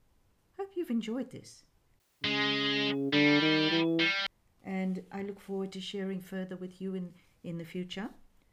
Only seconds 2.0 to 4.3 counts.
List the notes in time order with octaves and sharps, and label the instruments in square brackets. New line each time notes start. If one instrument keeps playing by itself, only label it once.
[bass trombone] C#3 [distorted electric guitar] G#3
[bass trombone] D3 [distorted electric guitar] G3
[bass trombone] D#3
E3
[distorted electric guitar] G3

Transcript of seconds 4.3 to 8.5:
and I look forward to sharing further with you in, in the future,